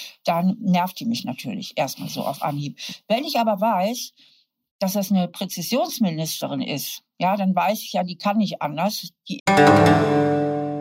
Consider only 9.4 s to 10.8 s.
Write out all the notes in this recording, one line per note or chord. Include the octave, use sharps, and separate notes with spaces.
G3
D3
G#2
E2
D3